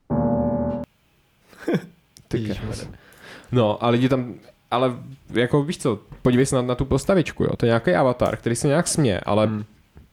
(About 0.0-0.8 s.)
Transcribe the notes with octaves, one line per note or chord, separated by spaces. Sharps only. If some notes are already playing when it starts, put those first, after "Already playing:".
E1 D#2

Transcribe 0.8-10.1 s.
Ty. No, a lidi tam, ale jako víš co, podívej se na, na tu postavičku, jo, to je nějaký avatar, který se nějak směje, ale Hm.